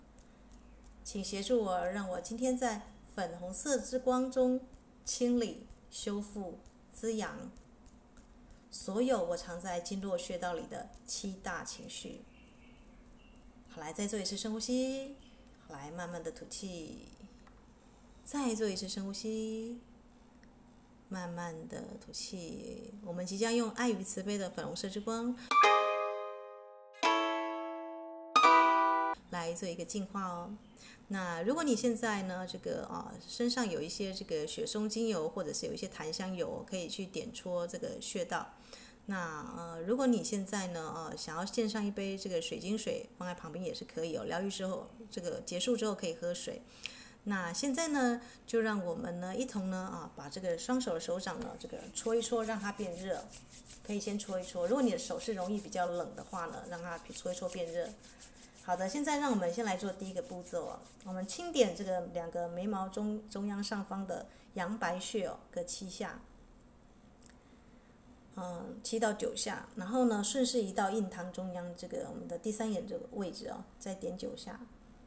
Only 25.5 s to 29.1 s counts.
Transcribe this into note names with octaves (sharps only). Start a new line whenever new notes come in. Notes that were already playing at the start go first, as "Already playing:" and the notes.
D6
G#4 C5 D#5 D#6
E4 A4 C#5
D#6
E4 G4 B4 D6